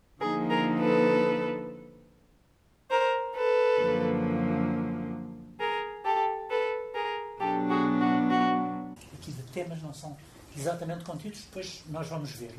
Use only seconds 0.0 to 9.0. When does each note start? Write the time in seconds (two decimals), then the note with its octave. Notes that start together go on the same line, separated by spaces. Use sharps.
0.20 D3 F3 A#3 D#4 G#4 A#4
0.50 G#4 A#4
0.80 A4 B4
2.90 A#4 C5
3.35 A4 B4
3.80 F#2 D3 F3 A#3
5.60 G#4 A#4
6.05 G4 A4
6.50 A4 B4
6.95 G#4 A#4
7.40 B2 F#3 B3 D4 G4 A4
7.70 F#4 G#4
8.00 F#4
8.30 F#4